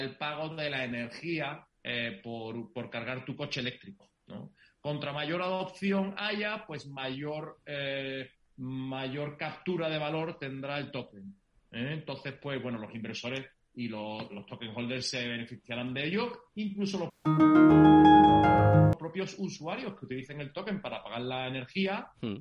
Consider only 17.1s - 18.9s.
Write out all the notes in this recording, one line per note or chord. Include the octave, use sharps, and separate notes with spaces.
D#3 D#4
A#3 D#4
A#3 F4
D#2 G#4
G#3 G#5
G#3
G#5
G#3
G#1 G#5
A#1 F5
G#2
D#3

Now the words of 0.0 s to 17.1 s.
el pago de la energía eh, por, por, cargar tu coche eléctrico, ¿no? Contra mayor adopción haya, pues mayor eh, mayor captura de valor tendrá el token. ¿eh? Entonces, pues bueno, los inversores y los, token holders se beneficiarán de ello, incluso los